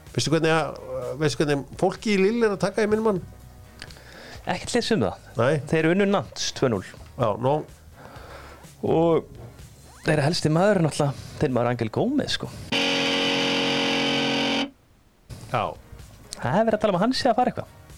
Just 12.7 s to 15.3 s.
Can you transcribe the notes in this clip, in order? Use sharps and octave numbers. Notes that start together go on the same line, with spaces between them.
A#3 C#4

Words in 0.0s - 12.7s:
veistu hvernig, að- veistu hvernig fólki í Lilla er að taka í minn mann? ekkert leys um það, Nei, þeir eru unnu Nants 2-0 já, nó og þeir helsti maður er náttúrulega þeir maður Angel Gómez sko.